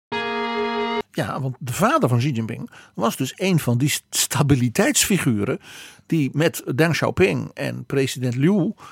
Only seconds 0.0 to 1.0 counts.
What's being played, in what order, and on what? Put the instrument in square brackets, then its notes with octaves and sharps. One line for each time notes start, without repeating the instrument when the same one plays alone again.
[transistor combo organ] A#3 [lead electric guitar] G#4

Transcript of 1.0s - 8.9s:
Ja, want de vader van Xi Jinping was dus een van die stabiliteitsfiguren die met Deng Xiaoping en president Liu